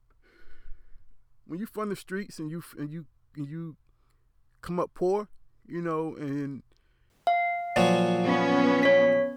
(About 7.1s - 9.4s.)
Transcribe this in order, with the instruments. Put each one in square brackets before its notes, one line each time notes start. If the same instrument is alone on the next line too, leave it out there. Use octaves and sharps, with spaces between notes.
[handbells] F5
[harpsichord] A#2 F3 F#3
[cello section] B3 C#4
[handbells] C#5 B6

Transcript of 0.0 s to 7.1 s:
when you from the streets and you and you and you come up poor, you know, and